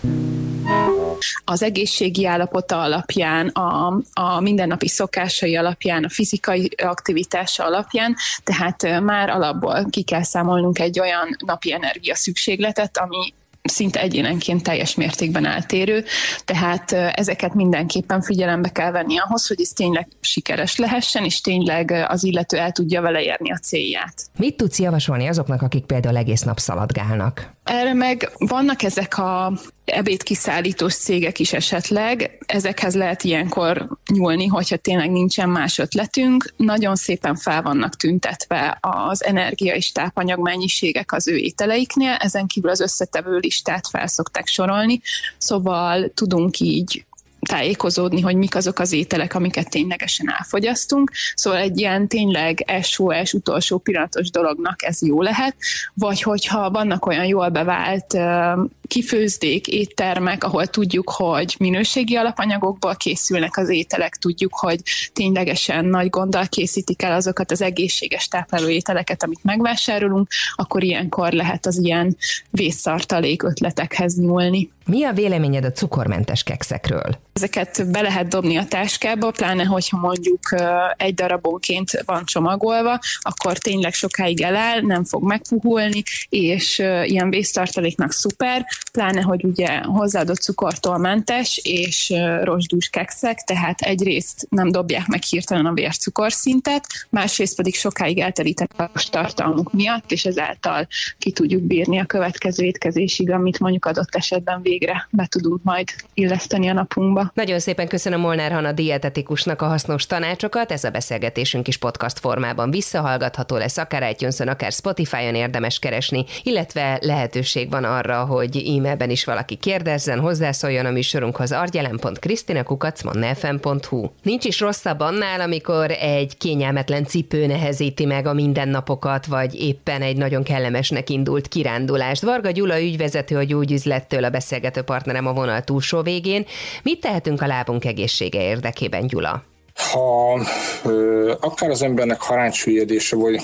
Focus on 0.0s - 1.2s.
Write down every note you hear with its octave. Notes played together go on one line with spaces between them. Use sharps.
B2 D#3
G#3 E4 A#5
E2 G4 C#6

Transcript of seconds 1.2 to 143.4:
az egészségi állapota alapján, a, a mindennapi szokásai alapján, a fizikai aktivitása alapján, tehát már alapból ki kell számolnunk egy olyan napi energia szükségletet, ami szinte egyénenként teljes mértékben eltérő, tehát ezeket mindenképpen figyelembe kell venni ahhoz, hogy ez tényleg sikeres lehessen, és tényleg az illető el tudja vele érni a célját. Mit tudsz javasolni azoknak, akik például egész nap szaladgálnak? Erre meg vannak ezek a ebédkiszállítós cégek is esetleg, ezekhez lehet ilyenkor nyúlni, hogyha tényleg nincsen más ötletünk. Nagyon szépen fel vannak tüntetve az energia és tápanyag mennyiségek az ő ételeiknél, ezen kívül az összetevő listát fel szokták sorolni, szóval tudunk így tájékozódni, hogy mik azok az ételek, amiket ténylegesen elfogyasztunk. Szóval egy ilyen tényleg SOS utolsó pillanatos dolognak ez jó lehet, vagy hogyha vannak olyan jól bevált kifőzdék, éttermek, ahol tudjuk, hogy minőségi alapanyagokból készülnek az ételek, tudjuk, hogy ténylegesen nagy gonddal készítik el azokat az egészséges tápláló ételeket, amit megvásárolunk, akkor ilyenkor lehet az ilyen vészszartalék ötletekhez nyúlni. Mi a véleményed a cukormentes kekszekről? Ezeket be lehet dobni a táskába, pláne hogyha mondjuk egy darabonként van csomagolva, akkor tényleg sokáig eláll, nem fog megpuhulni, és ilyen vésztartaléknak szuper, pláne, hogy ugye hozzáadott cukortól mentes, és rozsdús kekszek, tehát egyrészt nem dobják meg hirtelen a vércukorszintet, másrészt pedig sokáig elterítenek a tartalmuk miatt, és ezáltal ki tudjuk bírni a következő étkezésig, amit mondjuk adott esetben végre be tudunk majd illeszteni a napunkba. Nagyon szépen köszönöm Molnár Hanna dietetikusnak a hasznos tanácsokat, ez a beszélgetésünk is podcast formában visszahallgatható lesz, akár itunes akár Spotify-on érdemes keresni, illetve lehetőség van arra, hogy e-mailben is valaki kérdezzen, hozzászóljon a műsorunkhoz argyelen.krisztinakukacmannefm.hu. Nincs is rosszabb annál, amikor egy kényelmetlen cipő nehezíti meg a mindennapokat, vagy éppen egy nagyon kellemesnek indult kirándulást. Varga Gyula ügyvezető a gyógyüzlettől a beszélgető partnerem a vonal túlsó végén. Mit tehetünk a lábunk egészsége érdekében, Gyula? Ha ö, akár az embernek haránysüllyedése vagy